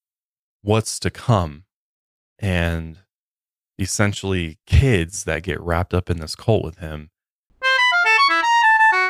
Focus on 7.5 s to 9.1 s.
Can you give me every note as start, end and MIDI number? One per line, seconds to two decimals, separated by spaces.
7.63 7.74 72
7.78 7.90 83
7.92 8.03 77
8.05 8.13 69
8.18 8.28 85
8.30 8.38 64
8.43 8.60 82
8.63 8.75 81
8.79 8.90 81
8.92 9.06 66